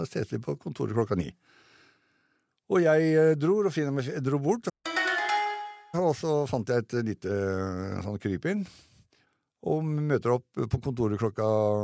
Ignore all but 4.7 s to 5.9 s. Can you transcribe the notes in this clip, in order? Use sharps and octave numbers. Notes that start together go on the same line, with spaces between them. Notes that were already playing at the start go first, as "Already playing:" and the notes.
E4
F#4
F4
G#4
G#4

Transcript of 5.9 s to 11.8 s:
og så fant jeg et lite eh, sånn krypinn. Og møter opp på kontoret klokka